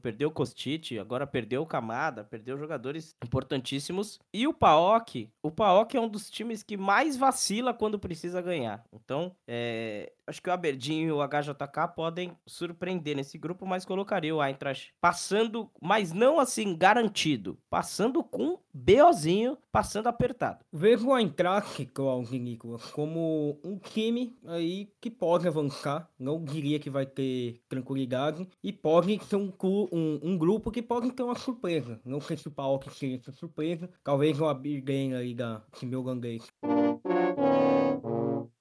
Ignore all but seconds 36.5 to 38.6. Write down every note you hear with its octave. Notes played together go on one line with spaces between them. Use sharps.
G2 A#2 A#3 D4
F3 F#3 D4 F4 F#4 C#5
F#2 A#2 D#3 B3 C#4
A#2 C#3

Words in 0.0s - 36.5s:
perdeu o Kostic, agora perdeu o Kamada, perdeu jogadores importantíssimos. E o PAOK, o PAOK é um dos times que mais vacila quando precisa ganhar. Então, é, acho que o Aberdeen e o HJK podem surpreender nesse grupo, mas colocaria o Eintracht passando, mas não assim garantido, passando com BOzinho, passando apertado. Vejo o Eintracht, Claudio Nicolas, como um time aí que pode avançar, não diria que vai ter tranquilidade, e pode ser um, um, um grupo que pode ter uma surpresa. Não sei se o Paok seja essa surpresa, talvez o Aberdeen aí da time holandês